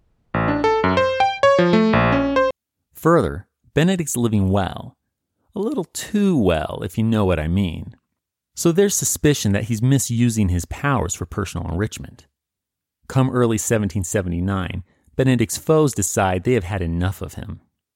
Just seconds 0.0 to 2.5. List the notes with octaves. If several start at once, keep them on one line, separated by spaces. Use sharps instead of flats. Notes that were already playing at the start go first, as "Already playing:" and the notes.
A1
D4
A4
F#2
C5
G5
C#5
F3
A3
A#1
C#4
C5